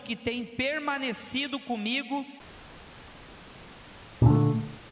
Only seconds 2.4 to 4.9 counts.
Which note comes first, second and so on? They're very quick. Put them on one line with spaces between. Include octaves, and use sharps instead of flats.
A#2 D3 A3